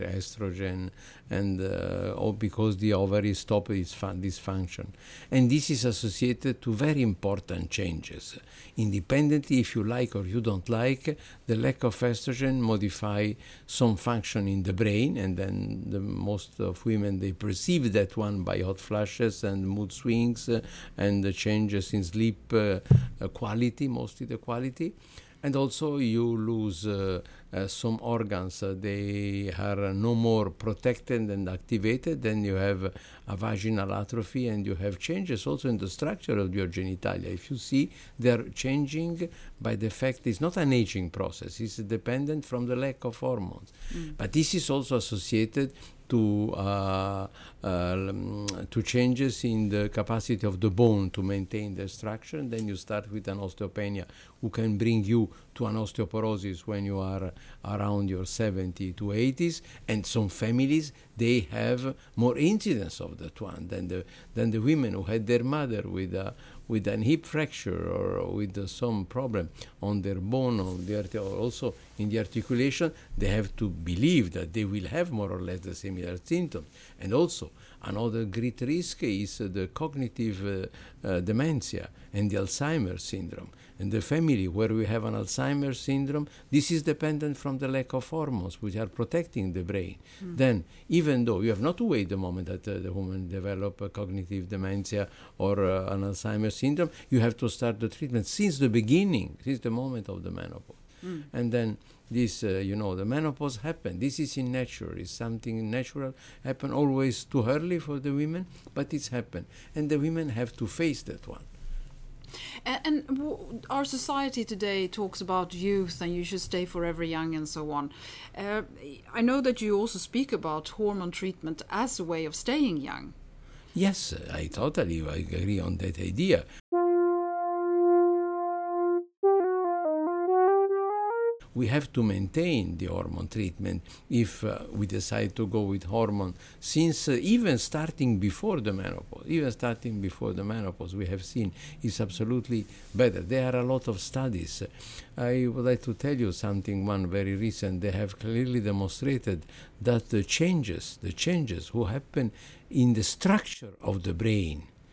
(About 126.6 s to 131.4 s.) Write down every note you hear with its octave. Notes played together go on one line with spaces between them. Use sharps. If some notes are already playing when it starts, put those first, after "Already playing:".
F4
G4
F4
F#4
F4
D#4
F4
F#4
G4
G4
G#4
A#4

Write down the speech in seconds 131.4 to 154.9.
We have to maintain the hormone treatment if uh, we decide to go with hormone, since uh, even starting before the menopause, even starting before the menopause, we have seen is absolutely better. There are a lot of studies. I would like to tell you something. One very recent, they have clearly demonstrated that the changes, the changes who happen in the structure of the brain